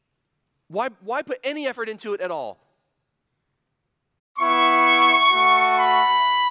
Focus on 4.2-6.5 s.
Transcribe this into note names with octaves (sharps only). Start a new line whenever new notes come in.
B3 E4 C#6
A3 F#4
B5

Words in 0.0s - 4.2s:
why, why put any effort into it at all?